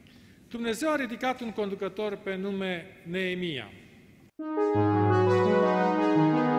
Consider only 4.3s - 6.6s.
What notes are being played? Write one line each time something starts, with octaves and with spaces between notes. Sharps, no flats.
D#4
G#4
G#2
F#3
F#4
B4
G#3
D#4
D#4
G#4
D#3
B3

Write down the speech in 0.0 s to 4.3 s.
Dumnezeu a ridicat un conducător pe nume Neemia.